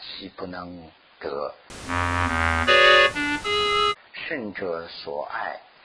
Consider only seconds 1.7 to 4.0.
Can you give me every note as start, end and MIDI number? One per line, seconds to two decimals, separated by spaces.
1.86 2.25 41
2.26 2.62 40
2.67 3.06 66
2.67 3.06 68
2.67 3.06 71
2.67 3.06 73
2.67 3.06 74
3.15 3.35 62
3.44 3.91 68
3.44 3.91 88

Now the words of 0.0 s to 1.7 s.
悉不能得